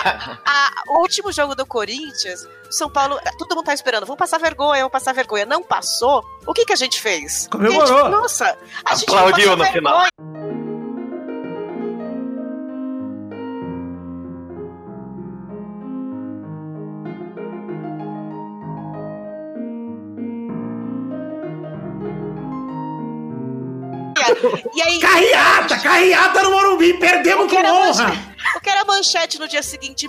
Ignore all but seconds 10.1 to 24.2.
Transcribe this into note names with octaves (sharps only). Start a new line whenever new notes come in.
D#3
D#5
G#4
A#3 F4
G#4
C4 G#4
F4
D#4 F4
A#4
F3 A#4
G#4
F4
A#3
G#4
D#5
C4 C5
D#4
C4
G#2
C4 A#4
F2
C4
F2
F4
F3 G#4
C2
F3
G#3
C4
G#2
D#3
G#3
F3 F4
F4
G#3 A#4
F4
D#3 F4
F5
G#3 G#5
D#5
G#3 A#5
G#1 A#5
G#5
G#3 D#5
D#4
A#3
G#2
A#3
A#1
C4
D#4
D#4
D#3 F4
D#4
C2
F4
G#4
D#3 F4
G#4
C4 G#5
C6
D#3 A#5
A#3
C3
F3
F5
F3 G#5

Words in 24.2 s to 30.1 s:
vergonha. E aí, Carreata, carreata no Morumbi, perdemos o que com honra. manchete- o que era manchete no dia seguinte?